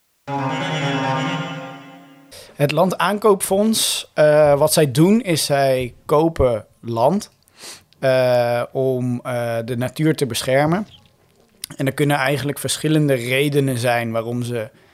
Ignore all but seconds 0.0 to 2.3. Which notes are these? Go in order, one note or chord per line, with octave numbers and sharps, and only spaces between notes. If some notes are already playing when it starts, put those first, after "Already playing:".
C#3
C3
D#3
F#3
D#3
C#3
C3
C3
D#3
F3